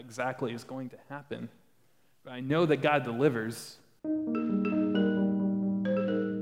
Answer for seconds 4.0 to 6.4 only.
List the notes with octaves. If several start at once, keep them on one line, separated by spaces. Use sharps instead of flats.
D#4
A#3
G#4
G3
G#4
D#4
G3 A#4
G3
G3
G3
G3 C5
G#4
D#4 A#4